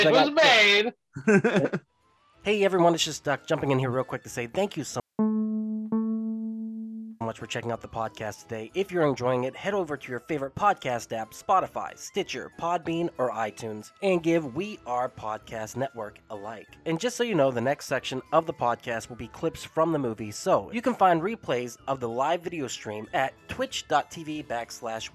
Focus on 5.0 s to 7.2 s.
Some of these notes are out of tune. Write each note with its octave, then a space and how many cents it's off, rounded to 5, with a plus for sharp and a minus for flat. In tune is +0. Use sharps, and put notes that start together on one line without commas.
A3 -25
A3 +15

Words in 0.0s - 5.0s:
It I was got, made. Hey everyone, it's just Duck jumping in here real quick to say thank you so